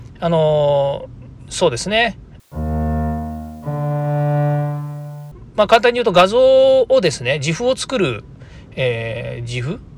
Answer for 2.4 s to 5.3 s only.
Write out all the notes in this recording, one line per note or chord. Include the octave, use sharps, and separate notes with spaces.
D#2
D3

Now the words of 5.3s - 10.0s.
まあ簡単に言うと画像をですね、自負を作る、えー、自負